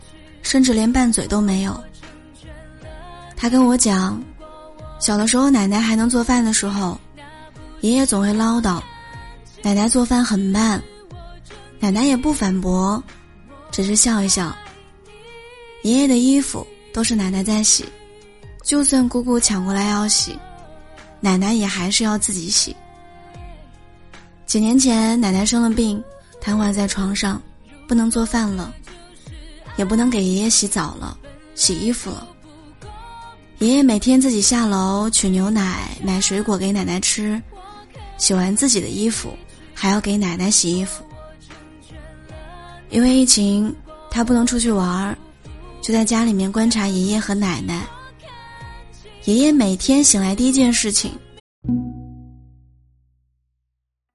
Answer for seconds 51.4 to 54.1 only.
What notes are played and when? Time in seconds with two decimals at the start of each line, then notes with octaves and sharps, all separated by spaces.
51.64 B1 B3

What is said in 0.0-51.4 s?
甚至连拌嘴都没有。他跟我讲，小的时候奶奶还能做饭的时候，爷爷总会唠叨，奶奶做饭很慢，奶奶也不反驳。只是笑一笑。爷爷的衣服都是奶奶在洗，就算姑姑抢过来要洗，奶奶也还是要自己洗。几年前，奶奶生了病，瘫痪在床上，不能做饭了，也不能给爷爷洗澡了、洗衣服了。爷爷每天自己下楼取牛奶、买水果给奶奶吃，洗完自己的衣服，还要给奶奶洗衣服。因为疫情，他不能出去玩儿，就在家里面观察爷爷和奶奶。爷爷每天醒来第一件事情，